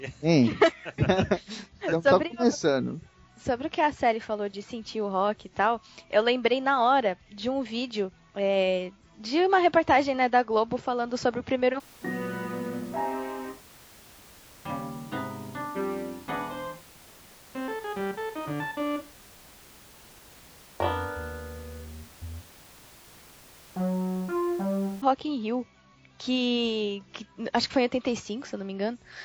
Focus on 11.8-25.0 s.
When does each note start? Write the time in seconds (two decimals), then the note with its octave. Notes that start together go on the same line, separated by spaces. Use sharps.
12.04 A#2 F#3 G#3 B3 A#6
12.94 C4 D#4 G4 E5 G#5 A#5
14.65 D#2 C#3 G3
15.12 G#2 C3 B3 A#5
15.55 D4
15.75 F2 G3
16.28 E1 G#2 E3 D4 B4 D#5 F#5
16.49 C5
17.55 C4
17.68 A4
17.84 G#4
17.96 G3
18.17 A4
18.36 D#4
18.47 D3
18.60 A5
18.77 D4
20.80 F2 B3 D4 A#4
21.16 D#2
22.21 E2
23.76 F#3
24.28 F4
24.59 G3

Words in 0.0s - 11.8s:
Hein? Estamos só Sobre- começando. Sobre o que a série falou de sentir o rock e tal, eu lembrei na hora de um vídeo é, de uma reportagem né, da Globo falando sobre o primeiro